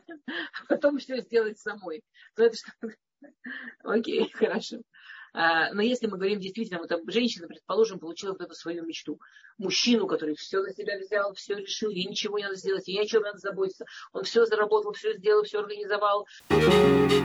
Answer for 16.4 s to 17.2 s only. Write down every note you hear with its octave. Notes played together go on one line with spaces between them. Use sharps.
D#2 G#4
A#4
F#3 G#4
C#3
G#4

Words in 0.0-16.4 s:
потом все сделать самой. Ну, это что? Окей, хорошо. А, но если мы говорим действительно, вот женщина, предположим, получила вот эту свою мечту. Мужчину, который все на себя взял, все решил, ей ничего не надо сделать, ей о чем надо заботиться. Он все заработал, все сделал, все организовал.